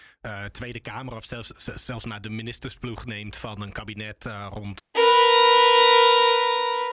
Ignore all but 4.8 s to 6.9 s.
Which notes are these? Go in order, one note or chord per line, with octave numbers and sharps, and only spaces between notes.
A#4 B4